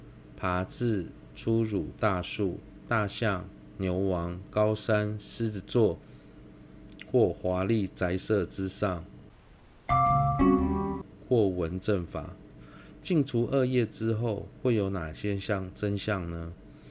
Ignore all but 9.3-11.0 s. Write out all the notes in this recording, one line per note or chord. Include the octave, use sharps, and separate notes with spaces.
F2 C3 F5 D6 E6
C#2 A#2
G3 C4 C#4 F#4
D#2 G3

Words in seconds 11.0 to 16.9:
或闻正法，净除恶业之后，会有哪些相真相呢？